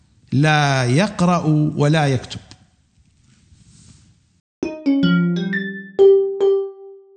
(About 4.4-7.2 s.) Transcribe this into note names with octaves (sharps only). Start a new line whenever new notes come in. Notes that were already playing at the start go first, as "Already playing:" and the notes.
D#4
C#4
F3
G3
A6
G4
G4